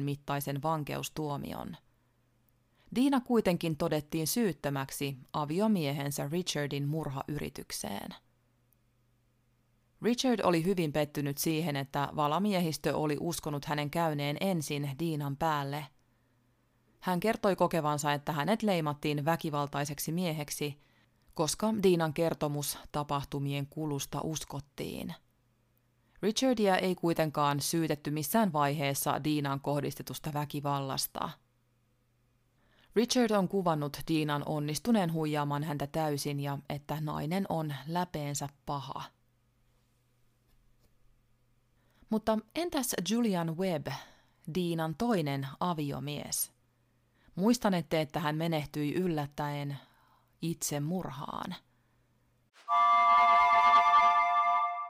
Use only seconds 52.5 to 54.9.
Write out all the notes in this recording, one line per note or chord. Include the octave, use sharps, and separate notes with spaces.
F5 A5 B5 D6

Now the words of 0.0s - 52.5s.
mittaisen vankeustuomion. Diina kuitenkin todettiin syyttömäksi aviomiehensä Richardin murhayritykseen. Richard oli hyvin pettynyt siihen, että valamiehistö oli uskonut hänen käyneen ensin Diinan päälle. Hän kertoi kokevansa, että hänet leimattiin väkivaltaiseksi mieheksi, koska Diinan kertomus tapahtumien kulusta uskottiin. Richardia ei kuitenkaan syytetty missään vaiheessa Diinan kohdistetusta väkivallasta. Richard on kuvannut Diinan onnistuneen huijaamaan häntä täysin ja että nainen on läpeensä paha. Mutta entäs Julian Webb, Diinan toinen aviomies? Muistanette, että hän menehtyi yllättäen itse murhaan.